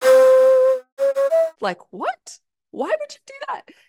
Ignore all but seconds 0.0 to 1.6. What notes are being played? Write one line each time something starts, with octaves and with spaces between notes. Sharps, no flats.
C5
C#5
C#5
E5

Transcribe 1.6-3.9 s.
Like, what? Why would you do that?